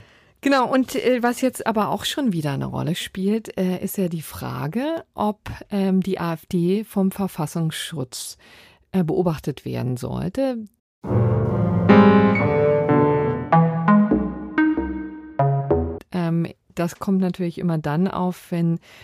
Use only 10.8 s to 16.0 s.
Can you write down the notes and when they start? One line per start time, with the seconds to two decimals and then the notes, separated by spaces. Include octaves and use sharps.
11.05 D2 G2 A#2
11.47 A1 G2 F3
11.89 G3 G#3 C4
12.35 E2 D3 C#7
12.89 F1 B2 D3
13.52 E3
13.88 G#3
14.11 B1
14.58 D#4
14.77 C2
15.39 C#3
15.71 E2